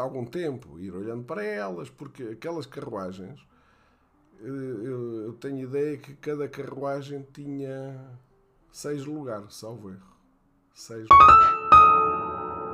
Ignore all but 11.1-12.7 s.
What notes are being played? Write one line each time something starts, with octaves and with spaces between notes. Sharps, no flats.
C#6
D#6
E6
D#6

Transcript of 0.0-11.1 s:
algum tempo, ir olhando para elas, porque aquelas carruagens eu, eu tenho ideia que cada carruagem tinha seis lugares, salvo erro. Seis